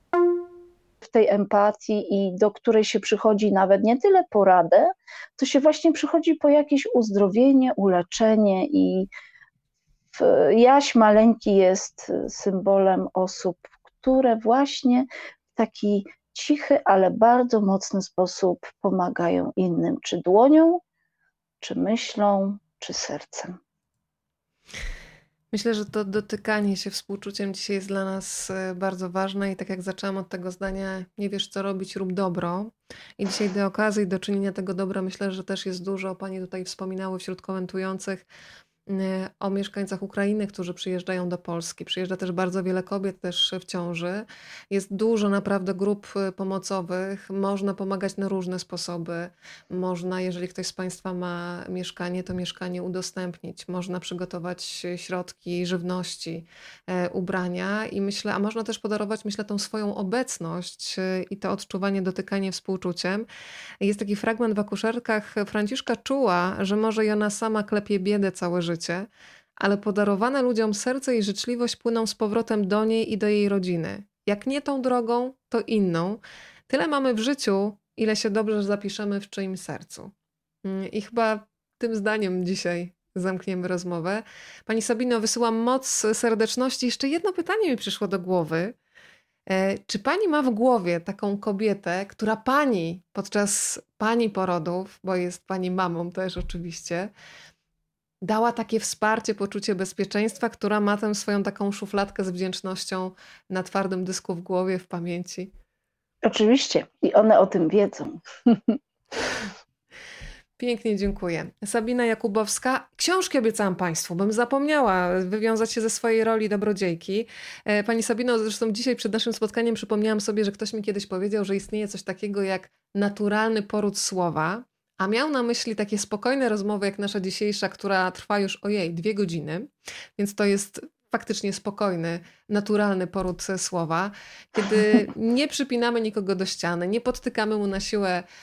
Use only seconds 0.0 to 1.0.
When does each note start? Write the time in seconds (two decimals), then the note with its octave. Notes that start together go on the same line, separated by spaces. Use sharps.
0.13 F4